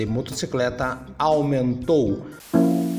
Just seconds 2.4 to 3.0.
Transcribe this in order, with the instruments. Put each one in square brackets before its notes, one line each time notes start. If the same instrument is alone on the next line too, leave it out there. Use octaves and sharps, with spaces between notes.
[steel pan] F3 A#3 C#4 E4